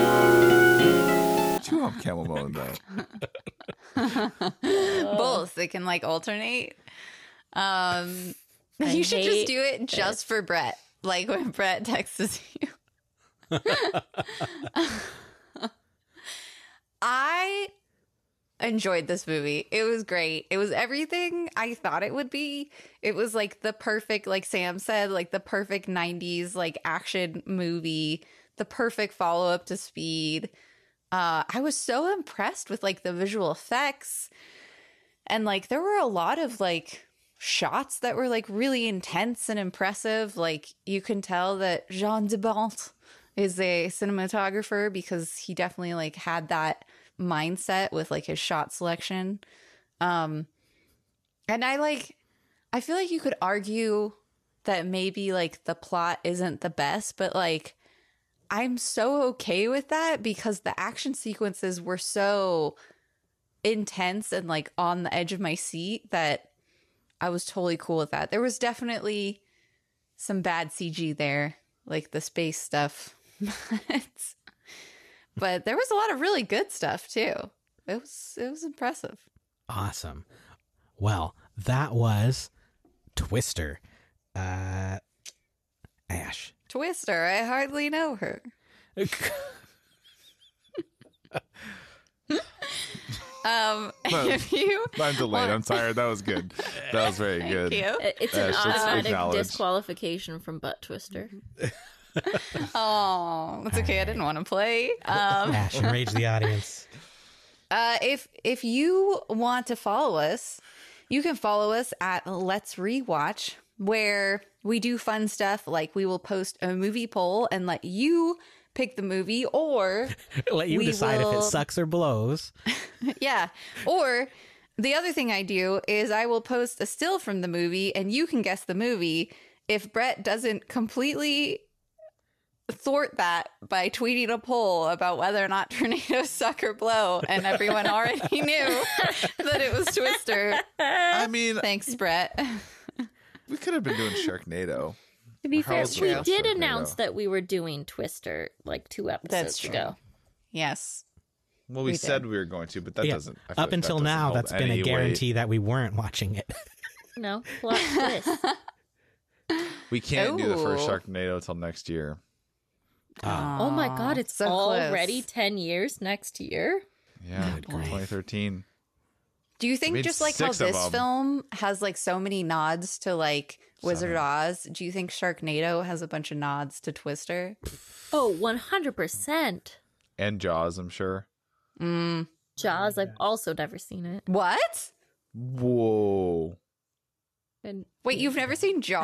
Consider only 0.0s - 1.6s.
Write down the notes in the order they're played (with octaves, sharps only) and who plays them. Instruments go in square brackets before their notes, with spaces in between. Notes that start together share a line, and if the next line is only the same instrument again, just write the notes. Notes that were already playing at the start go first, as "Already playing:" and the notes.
Already playing: [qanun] B2 G#3 C#4 F4 G5
F#5
F5
F#5
F3 G#3 C#4 F5
E5
A5